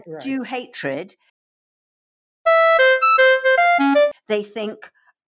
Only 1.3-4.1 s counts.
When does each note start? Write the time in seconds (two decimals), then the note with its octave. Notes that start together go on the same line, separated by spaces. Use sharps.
2.46 E5
2.79 C5
3.02 E6
3.18 C5
3.44 C5
3.57 F5
3.79 C#4
3.95 D5